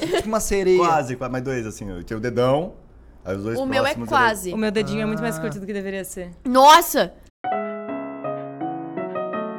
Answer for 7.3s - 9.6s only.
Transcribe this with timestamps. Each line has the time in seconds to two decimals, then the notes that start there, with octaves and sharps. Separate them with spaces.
7.44 F#5
7.52 G#3 E5
7.88 C#2 E5
8.24 C#3 D#5
8.61 E3 F#5
8.97 F#3 E5
9.15 D#5
9.33 A3 D#5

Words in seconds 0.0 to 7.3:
tipo uma sereia. Quase, quase, mais dois assim. ó. Tem o dedão, aí os dois O meu é próximos, quase. O meu dedinho é muito mais Ah. curto do que deveria ser. Nossa!